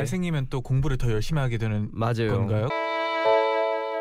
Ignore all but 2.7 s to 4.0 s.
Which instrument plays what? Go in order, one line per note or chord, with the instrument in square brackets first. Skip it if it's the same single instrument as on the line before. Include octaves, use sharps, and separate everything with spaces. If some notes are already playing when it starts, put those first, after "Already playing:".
Already playing: [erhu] E4 [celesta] A4 D5 A5
[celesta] A4 C#5 E5 A5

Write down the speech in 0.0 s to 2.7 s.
잘생기면 또 공부를 더 열심히 하게 되는 맞아요. 건가요?